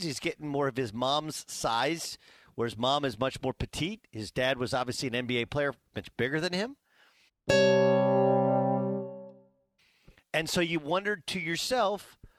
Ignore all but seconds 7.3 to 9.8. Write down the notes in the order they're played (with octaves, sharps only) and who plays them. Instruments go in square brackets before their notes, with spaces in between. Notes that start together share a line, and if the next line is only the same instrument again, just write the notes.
[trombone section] C3 G3 [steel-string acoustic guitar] C#5 A5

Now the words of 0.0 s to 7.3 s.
He's getting more of his mom's size, whereas mom is much more petite. His dad was obviously an NBA player, much bigger than him.